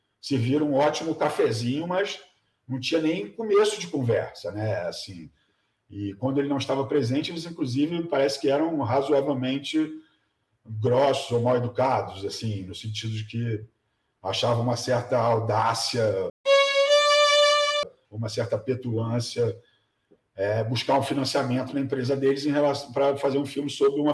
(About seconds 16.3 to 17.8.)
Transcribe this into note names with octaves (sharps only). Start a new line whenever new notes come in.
C#5
D5